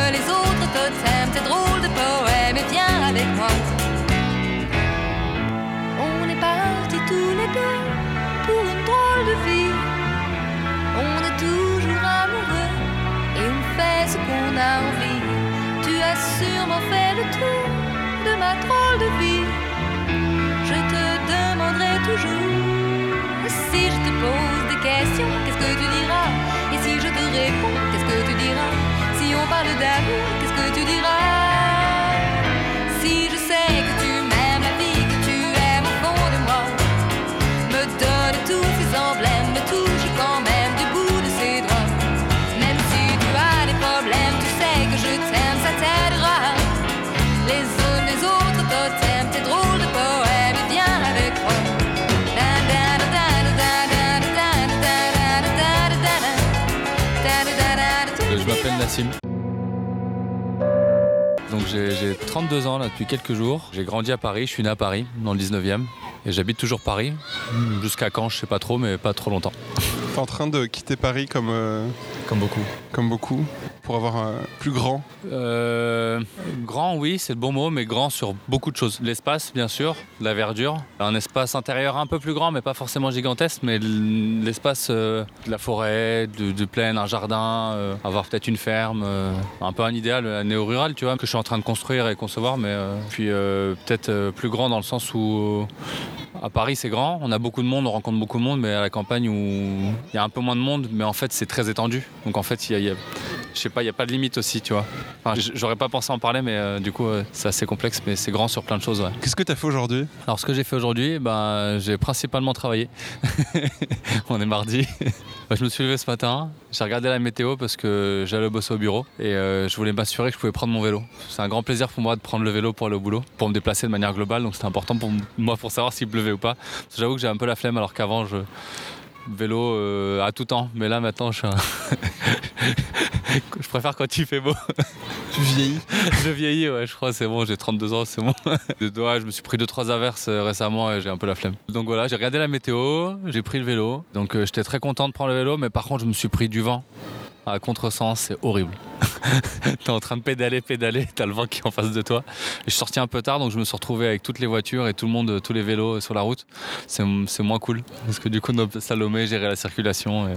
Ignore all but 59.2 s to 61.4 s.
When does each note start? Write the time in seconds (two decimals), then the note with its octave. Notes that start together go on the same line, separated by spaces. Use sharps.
59.23 F#2 A#2 B3
60.60 C5 D5